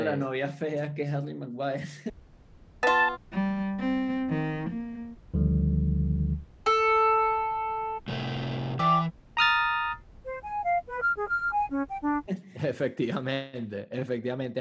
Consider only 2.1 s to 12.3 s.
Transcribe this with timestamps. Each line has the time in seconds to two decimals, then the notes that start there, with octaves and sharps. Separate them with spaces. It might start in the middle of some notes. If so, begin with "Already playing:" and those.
2.83 B3 F4 A5
3.33 G3
3.79 C4
4.29 D#3
4.69 A#3
5.34 D2 D3 D#3 F3 G3
6.66 A4
8.08 A2 C3 A3
8.79 E3 G4 D5 E5
9.37 A#5 D#6 F6 A6
10.25 C5
10.43 G#5
10.63 F5
10.88 B4
11.01 F6
11.16 G#4
11.29 F6
11.52 G#5
11.70 C#4
11.89 G5
12.02 D4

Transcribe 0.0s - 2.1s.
la novia fea que es Harry Maguire.